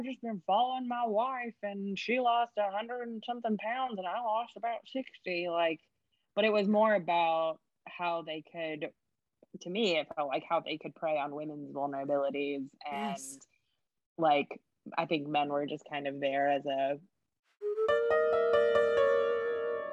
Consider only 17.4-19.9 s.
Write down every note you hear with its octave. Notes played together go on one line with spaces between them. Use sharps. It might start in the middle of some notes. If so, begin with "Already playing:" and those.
G#4
A4
A#4 D5
D#5
E5
D5
D5
C#5